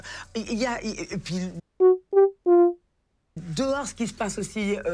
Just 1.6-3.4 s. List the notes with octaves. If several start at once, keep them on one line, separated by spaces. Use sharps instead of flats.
F#4
G4
F4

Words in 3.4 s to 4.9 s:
dehors, ce qui se passe aussi